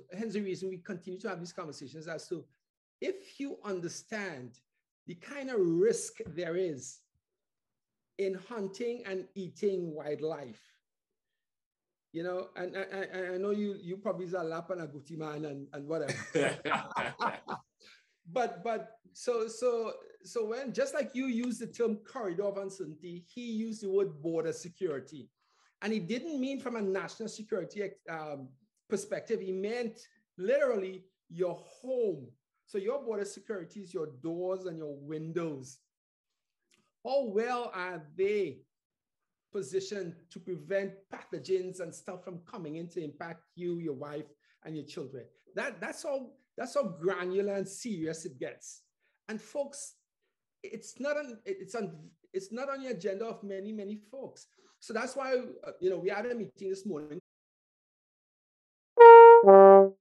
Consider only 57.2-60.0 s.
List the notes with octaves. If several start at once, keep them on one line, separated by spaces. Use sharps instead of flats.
A#4
G3